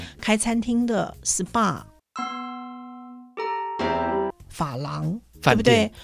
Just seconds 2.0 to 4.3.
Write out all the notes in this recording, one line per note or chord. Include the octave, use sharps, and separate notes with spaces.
B3 C6 E6
G4 A4 A#5
E2 C4 E4 G4 A#5
G3